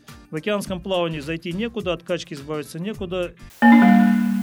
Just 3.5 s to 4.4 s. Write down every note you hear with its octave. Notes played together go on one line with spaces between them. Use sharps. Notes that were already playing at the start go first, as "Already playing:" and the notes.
A#3
D4
G3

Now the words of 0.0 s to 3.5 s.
В океанском плавании зайти некуда, от качки избавиться некуда.